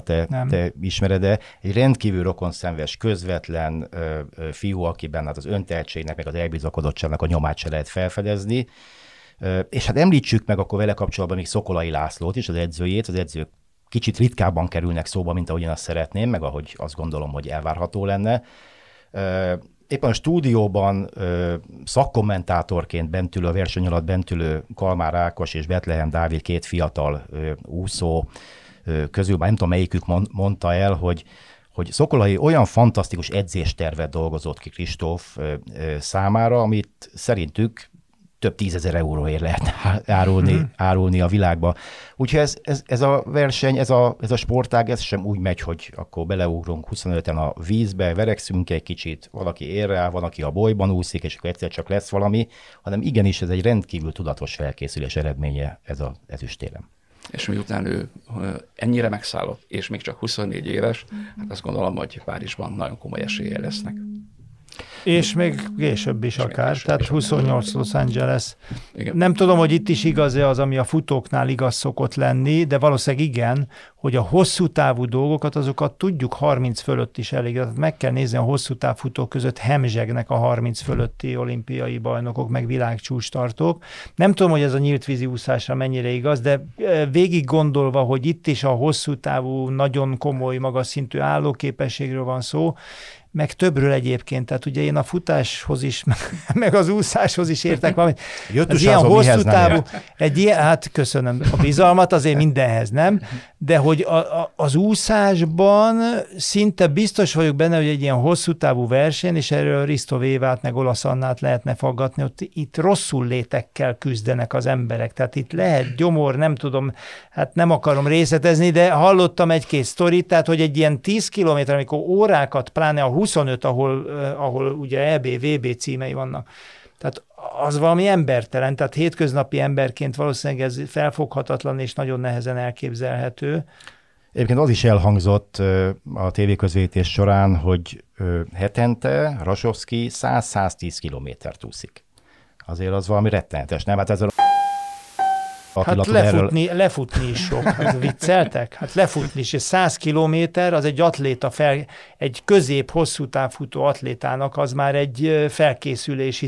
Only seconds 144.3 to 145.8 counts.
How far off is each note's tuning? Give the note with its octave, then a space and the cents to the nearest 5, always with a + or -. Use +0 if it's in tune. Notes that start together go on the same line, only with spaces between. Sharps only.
G5 +35
G5 -30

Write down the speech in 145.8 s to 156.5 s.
a hát lefutni, erről... lefutni is sok, hát vicceltek? Hát lefutni is, és 100 kilométer az egy atléta, fel, egy közép-hosszú távfutó atlétának az már egy felkészülési